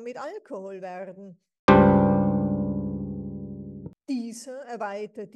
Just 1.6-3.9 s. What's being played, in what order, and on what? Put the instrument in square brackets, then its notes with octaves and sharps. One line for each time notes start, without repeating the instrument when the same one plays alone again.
[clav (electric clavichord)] C#2 G2 G3 D4 G4 C5